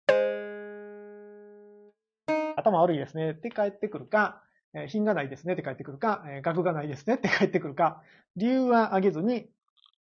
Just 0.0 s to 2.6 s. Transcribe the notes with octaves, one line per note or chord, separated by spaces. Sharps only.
G#3 C5
D#4